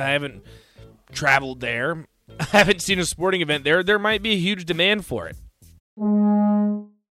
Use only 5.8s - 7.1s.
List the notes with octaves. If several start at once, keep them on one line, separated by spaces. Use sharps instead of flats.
G#3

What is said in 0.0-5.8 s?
I haven't traveled there. I haven't seen a sporting event there. There might be a huge demand for it.